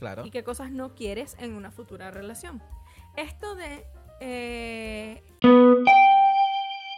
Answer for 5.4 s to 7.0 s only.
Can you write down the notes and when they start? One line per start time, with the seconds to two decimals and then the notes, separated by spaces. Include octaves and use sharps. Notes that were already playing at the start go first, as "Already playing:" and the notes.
5.44 B3
5.87 G5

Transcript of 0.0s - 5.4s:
Claro. Y qué cosas no quieres en una futura relación. Esto de eh,